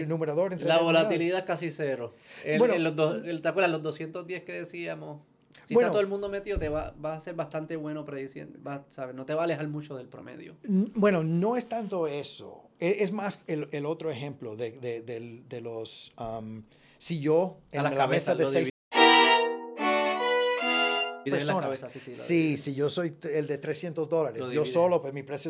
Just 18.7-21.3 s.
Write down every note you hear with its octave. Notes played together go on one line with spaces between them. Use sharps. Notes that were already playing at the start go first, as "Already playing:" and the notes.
B3 E4 G4 A#4 A#5
A3 D4 F#4
B4 B5
B3 E4 G#4 F5 F6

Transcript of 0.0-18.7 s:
el numerador entre La volatilidad casi cero. bueno, los ¿Te acuerdas los 210 que decíamos? Si está todo el mundo metido, te va, va a ser bastante bueno prediciendo, va, ¿sabes? No te va a alejar mucho del promedio. Bueno, no es tanto eso. E, es, más el, el, otro ejemplo de, de, de, los... Um, si yo en la, mesa de seis